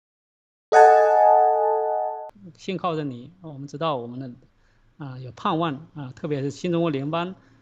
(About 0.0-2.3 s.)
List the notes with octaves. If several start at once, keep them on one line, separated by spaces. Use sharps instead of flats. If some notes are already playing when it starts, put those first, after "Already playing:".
A4 D#5 F#5 G#5 A5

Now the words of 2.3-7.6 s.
信靠着你，我们知道我们的啊有盼望啊，特别是新中国联邦